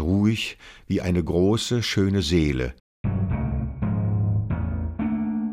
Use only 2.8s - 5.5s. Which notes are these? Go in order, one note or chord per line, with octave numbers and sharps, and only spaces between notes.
E1 G2 F#3
D1 C2 A#2 A3
D#1 G#2 F3 G#3
A1 E2 B3
A3 A#3 D4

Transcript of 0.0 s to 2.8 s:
ruhig wie eine große, schöne Seele,